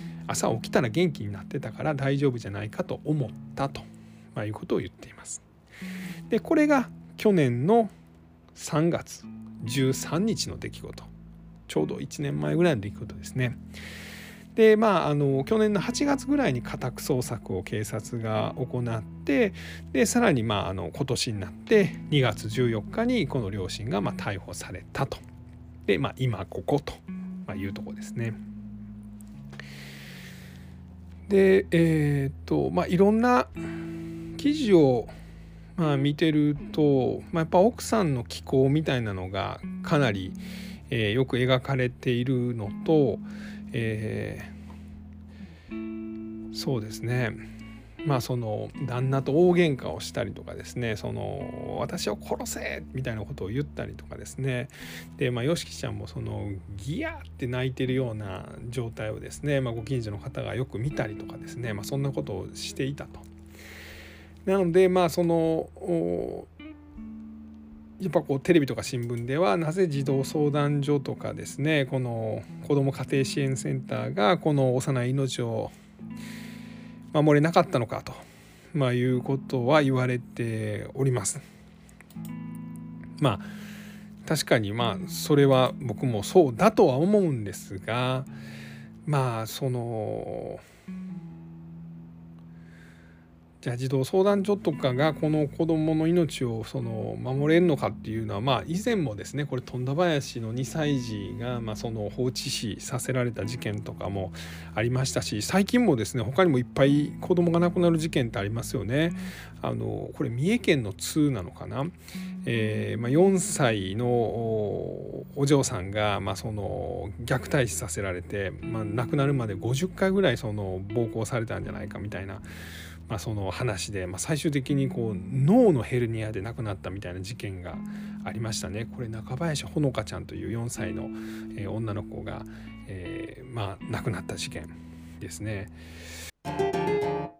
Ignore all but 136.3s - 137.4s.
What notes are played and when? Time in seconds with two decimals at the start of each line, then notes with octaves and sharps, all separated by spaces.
136.45 D#2 D3 F3
136.59 G4
136.73 D#2 D3 F3 G4
136.87 G#4
137.01 D#2 D3 F3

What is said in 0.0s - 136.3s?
朝起きたら元気になってたから大丈夫じゃないかと思ったと、まあ、いうことを言っています。でこれが去年の 3月 13日の出来事。ちょうど1年前ぐらいの出来事ですね。でまああの去年の8月ぐらいに家宅捜索を警察が行って でさらにまああの今年になって2月14日にこの両親がまあ逮捕されたと。でまあ今ここというとこですね。でえー、っとまあいろんな記事をまあ、見てると、まあ、やっぱ奥さんの気候みたいなのがかなり、えー、よく描かれているのと、えー、そうですね。まあその旦那と大喧嘩をしたりとかですね。その私を殺せみたいなことを言ったりとかですね。でまあ YOSHIKI ちゃんもそのギヤって泣いてるような状態をですね、まあ、ご近所の方がよく見たりとかですね、まあ、そんなことをしていたと。なのでまあそのやっぱこうテレビとか新聞ではなぜ児童相談所とかですねこの子ども家庭支援センターがこの幼い命を守れなかったのかと、まあ、いうことは言われております。まあ確かにまあそれは僕もそうだとは思うんですがまあその じゃあ児童相談所とかがこの子どもの命をその守れるのかっていうのはまあ以前もですねこれ富田林の2歳児がまあその放置死させられた事件とかも ありましたし最近もですね他にもいっぱい子どもが亡くなる事件ってありますよね。あのこれ三重県の2なのかな、えーまあ、4歳のお嬢さんがまあその虐待死させられて、まあ、亡くなるまで50回ぐらいその暴行されたんじゃないかみたいな。まあ、その話で、まあ、最終的にこう脳のヘルニアで亡くなったみたいな事件がありましたね。これ中林ほのかちゃんという4歳の、えー、女の子が、えー、まあ、亡くなった事件ですね。